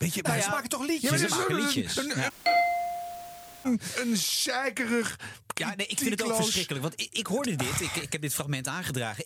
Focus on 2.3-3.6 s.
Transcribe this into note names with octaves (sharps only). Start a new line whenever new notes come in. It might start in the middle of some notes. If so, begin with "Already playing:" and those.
F5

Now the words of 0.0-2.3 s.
Weet je, Maar wij ze maken toch Ja, liedjes? maar Ze maken een- liedjes, Een, ja.